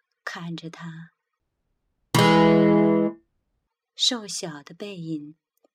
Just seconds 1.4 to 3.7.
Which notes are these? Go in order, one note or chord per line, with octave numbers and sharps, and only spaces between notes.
E3 G#3